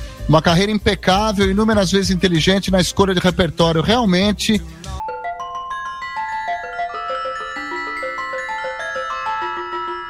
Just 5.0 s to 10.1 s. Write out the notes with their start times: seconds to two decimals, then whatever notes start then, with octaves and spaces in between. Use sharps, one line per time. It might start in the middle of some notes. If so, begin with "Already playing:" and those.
Already playing: A5
5.08 B4
5.24 F5
5.40 C6
5.55 C6
5.70 C6 G#6
5.85 C6 F6
6.02 C6 B6
6.16 A5 A6
6.29 A6
6.32 A5 B6
6.48 F5
6.53 G#6
6.63 B4
6.73 F6
6.79 F5
6.89 D6
6.94 A4 E6
7.08 C5 E6
7.15 F6
7.25 C5
7.36 A6
7.40 A4
7.52 A6
7.56 D4 B6
7.71 F4 B6
7.87 A4
7.97 C7
8.03 C5
8.18 C6 B6
8.33 C5
8.38 A6
8.49 A5
8.58 F6
8.64 C5
8.79 E5 G#6
8.95 C5 E6
9.10 C6 D6
9.26 A5 E6
9.42 F4 E6
9.57 F4 D6
9.72 F4 E6
9.88 F4 F6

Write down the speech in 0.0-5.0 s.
Uma carreira impecável, inúmeras vezes inteligente na escolha de repertório. Realmente,